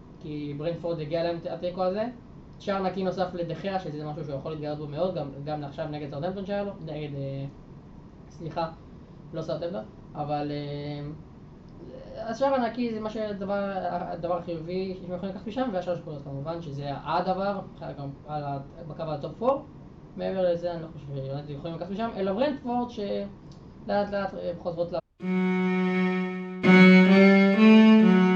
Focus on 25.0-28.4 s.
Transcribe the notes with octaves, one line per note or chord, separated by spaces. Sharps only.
F#3
F#3
G3
A3
F#3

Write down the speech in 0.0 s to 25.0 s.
כי ברנפורד הגיע להם התיקו הזה. שער נקי נוסף לדחיה, שזה משהו שהוא יכול להתגרד בו מאוד, גם, גם עכשיו נגד סרטמפטון שהיה לו, נגד, אה, סליחה, לא סרטמפטון, אבל אה, השער הנקי זה מה שהדבר הדבר החיובי שהם יכולים לקחת משם, והשלוש נקודות כמובן, שזה הדבר, גם על בקו ה top 4. מעבר לזה אני לא חושב שיונייטד יכולים לקחת משם, אלא ברנטפורד שלאט לאט אה, חוזרות,